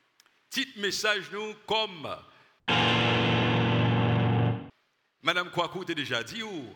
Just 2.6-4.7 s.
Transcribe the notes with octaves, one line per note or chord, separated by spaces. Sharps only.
F#2 A#2 D3 E3 F4